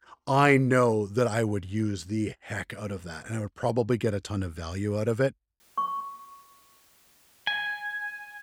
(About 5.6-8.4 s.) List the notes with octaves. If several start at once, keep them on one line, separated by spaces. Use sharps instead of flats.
C#6
G#5